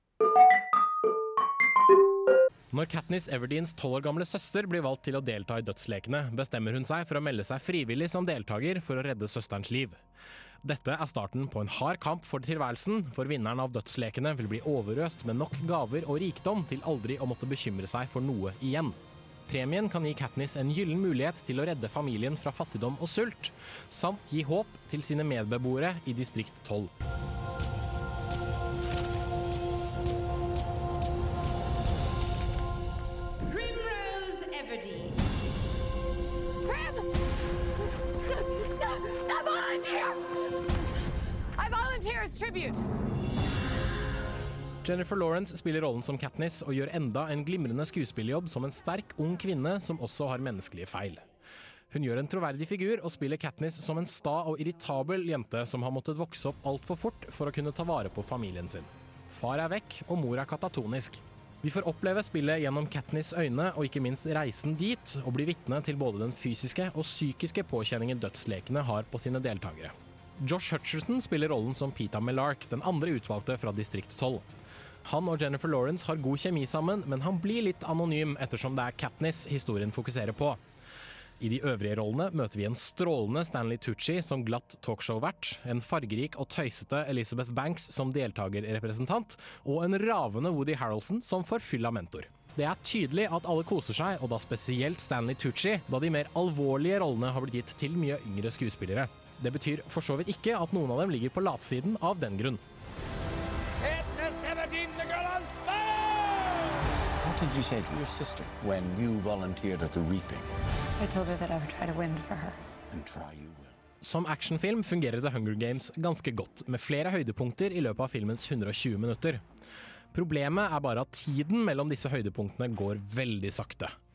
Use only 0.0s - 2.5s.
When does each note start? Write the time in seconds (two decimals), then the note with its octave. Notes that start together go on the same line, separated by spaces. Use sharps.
0.21 A4
0.36 F#5
0.50 B6
0.73 D#6
1.04 A4
1.37 C#6
1.60 C7
1.76 C6
1.89 G4
2.27 C5